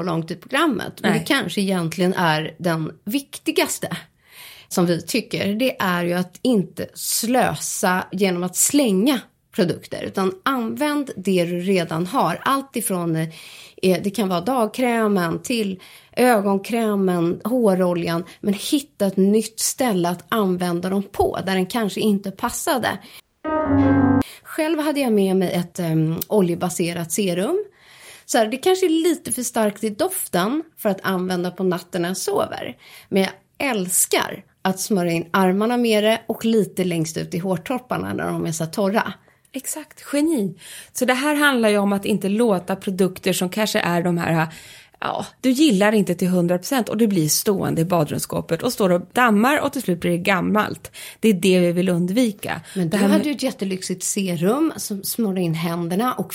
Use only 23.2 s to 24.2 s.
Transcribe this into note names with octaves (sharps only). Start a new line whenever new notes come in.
D#4
D4
G2 C#4
D3 C4
B3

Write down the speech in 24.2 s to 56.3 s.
Själv hade jag med mig ett um, oljebaserat serum. Så här, det kanske är lite för starkt i doften för att använda på natten när jag sover. Men jag älskar att smörja in armarna med det och lite längst ut i hårtopparna när de är så här torra. Exakt, geni. Så det här handlar ju om att inte låta produkter som kanske är de här ja, du gillar inte till 100% och det blir stående i badrumsskåpet och står och dammar och till slut blir det gammalt. Det är det vi vill undvika. Men du här hade ju ett jättelyxigt serum som smörjer in händerna och